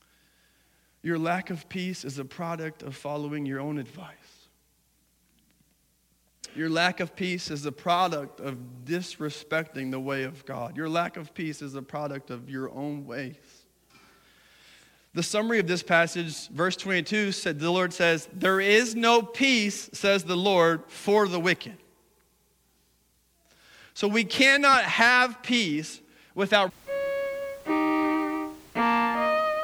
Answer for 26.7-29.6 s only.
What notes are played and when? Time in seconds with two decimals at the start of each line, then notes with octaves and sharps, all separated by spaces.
26.88 C#5
27.66 D#4 G4
28.75 A#3 A5
29.17 D#5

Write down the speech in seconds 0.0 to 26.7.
Your lack of peace is a product of following your own advice. Your lack of peace is a product of disrespecting the way of God. Your lack of peace is a product of your own ways. The summary of this passage, verse 22, said the Lord says, There is no peace, says the Lord, for the wicked. So we cannot have peace without